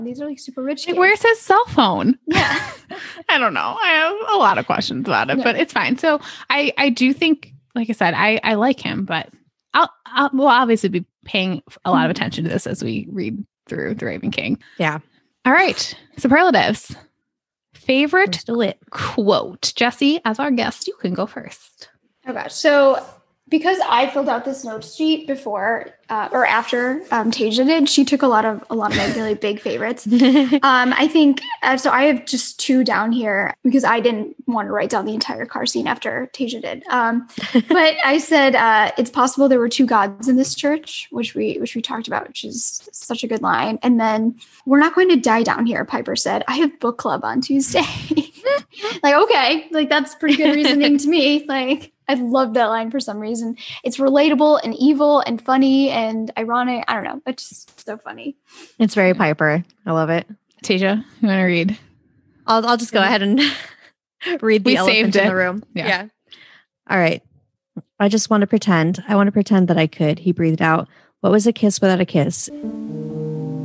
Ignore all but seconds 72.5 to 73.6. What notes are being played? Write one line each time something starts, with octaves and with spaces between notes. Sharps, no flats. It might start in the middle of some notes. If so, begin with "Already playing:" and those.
Already playing: D4
A3
D#3
D#3
C3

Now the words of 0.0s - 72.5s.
These are like super rich. Like, where's his cell phone? Yeah. I don't know. I have a lot of questions about it, yeah. but it's fine. So I I do think, like I said, I I like him, but I'll, I'll we'll obviously be paying a lot of mm-hmm. attention to this as we read through the Raven King. Yeah. All right. Superlatives favorite quote. Jesse, as our guest, you can go first. Oh gosh. So because I filled out this note sheet before uh, or after um, Tasia did, she took a lot of a lot of my really big favorites. Um, I think uh, so. I have just two down here because I didn't want to write down the entire car scene after Tasia did. Um, but I said uh, it's possible there were two gods in this church, which we which we talked about, which is such a good line. And then we're not going to die down here. Piper said, "I have book club on Tuesday." like okay, like that's pretty good reasoning to me. Like I love that line for some reason. It's relatable and evil and funny and ironic. I don't know. It's just so funny. It's very Piper. I love it. Tasia, you want to read? I'll I'll just go ahead and read the we elephant in the room. Yeah. yeah. All right. I just want to pretend. I want to pretend that I could. He breathed out. What was a kiss without a kiss?